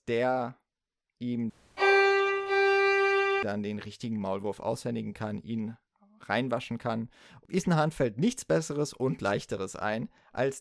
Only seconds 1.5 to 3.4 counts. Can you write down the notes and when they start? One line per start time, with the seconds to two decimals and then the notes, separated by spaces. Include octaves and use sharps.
1.78 G4
2.48 G4